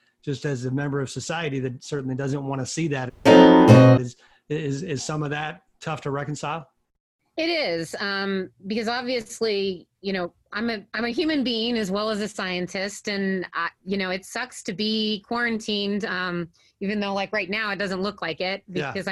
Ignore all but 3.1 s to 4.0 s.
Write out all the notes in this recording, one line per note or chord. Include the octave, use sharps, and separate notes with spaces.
F3 F#3 B3 C4 D#4 A4
B2 C4 F#4 C5 D#5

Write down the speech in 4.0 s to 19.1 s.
Is is is some of that tough to reconcile? It is um, because obviously, you know, I'm a I'm a human being as well as a scientist, and I, you know, it sucks to be quarantined. Um, even though, like right now, it doesn't look like it because yeah.